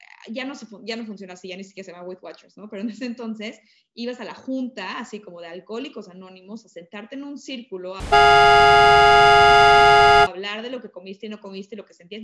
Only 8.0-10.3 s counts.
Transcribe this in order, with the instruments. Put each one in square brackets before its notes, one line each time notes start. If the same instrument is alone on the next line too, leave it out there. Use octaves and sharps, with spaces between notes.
[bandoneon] G#4 F5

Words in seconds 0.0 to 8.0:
ya no, se, ya no funciona así, ya ni siquiera se llama Weight Watchers, ¿no? Pero en ese entonces ibas a la junta, así como de alcohólicos anónimos, a sentarte en un círculo, a